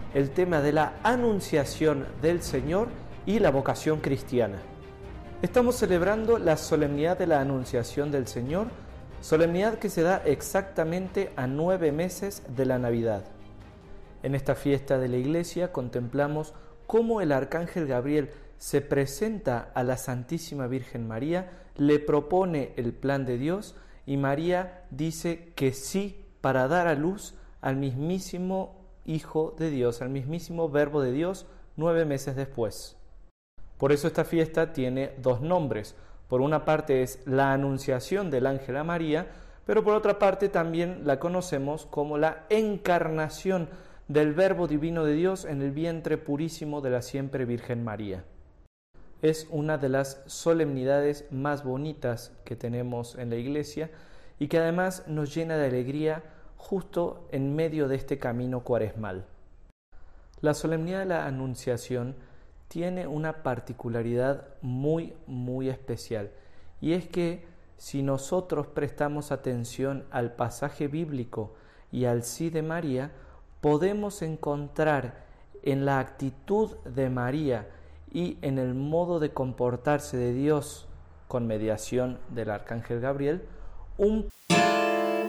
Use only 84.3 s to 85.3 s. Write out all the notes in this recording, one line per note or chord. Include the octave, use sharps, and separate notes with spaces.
G#3 E4 F4 A4 D5